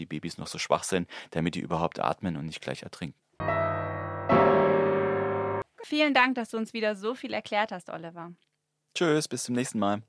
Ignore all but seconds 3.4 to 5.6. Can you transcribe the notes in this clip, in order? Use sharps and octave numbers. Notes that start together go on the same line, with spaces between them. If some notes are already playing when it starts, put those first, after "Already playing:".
Already playing: G1 G2 D#3 D#5
E5
G#1 G#2 G3 A#3 C#4 E5
E5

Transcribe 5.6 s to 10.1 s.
Vielen Dank, dass du uns wieder so viel erklärt hast, Oliver. Tschüss, bis zum nächsten Mal.